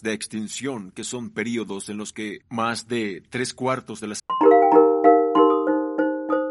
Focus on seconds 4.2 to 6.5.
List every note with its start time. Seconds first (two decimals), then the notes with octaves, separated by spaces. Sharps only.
4.30 C6
4.41 D#4 G4 A#4 A#5
4.51 F5
4.62 G5
4.72 D#4 G4 A#4 A#5
5.04 D#4 G4 A#4 F5
5.35 D#4 G4 A#4 C6
5.50 D#6
5.67 D#4 C5
5.98 D#4 C5
6.29 D#4 C5 D#6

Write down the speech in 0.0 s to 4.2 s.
de extinción que son periodos en los que más de tres cuartos de las